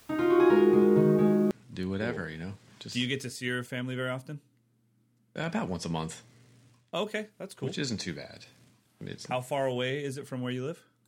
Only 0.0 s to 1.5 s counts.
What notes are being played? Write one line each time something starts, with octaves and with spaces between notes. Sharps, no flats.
D#4
F4
F#4
G#4
G#3 A#4
G#3
D#3
G#3